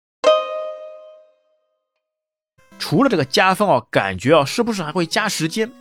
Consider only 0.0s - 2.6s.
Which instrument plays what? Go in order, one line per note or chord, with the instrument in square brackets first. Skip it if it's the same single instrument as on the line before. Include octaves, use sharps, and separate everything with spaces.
[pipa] C5 D#5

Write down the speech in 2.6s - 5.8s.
除了这个加分哦，感觉啊，是不是还会加时间？